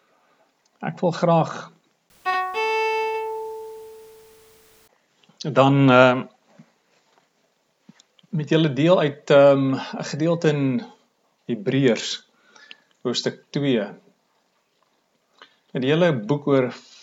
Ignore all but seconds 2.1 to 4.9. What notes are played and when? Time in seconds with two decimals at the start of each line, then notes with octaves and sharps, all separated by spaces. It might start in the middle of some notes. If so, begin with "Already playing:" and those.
2.26 F#4
2.54 A4